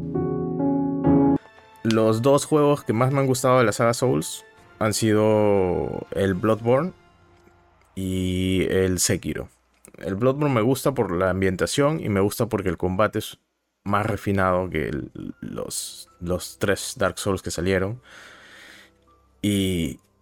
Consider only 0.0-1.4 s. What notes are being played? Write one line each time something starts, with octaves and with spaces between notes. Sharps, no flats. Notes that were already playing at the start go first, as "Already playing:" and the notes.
Already playing: E2 C#3
E2 C#3 E3 F#4
C#4
E2 C#3 E3 C#4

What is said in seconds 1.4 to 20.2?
los dos juegos que más me han gustado de la saga Souls han sido el Bloodborne y el Sekiro. El Bloodborne me gusta por la ambientación y me gusta porque el combate es más refinado que los, los tres Dark Souls que salieron. Y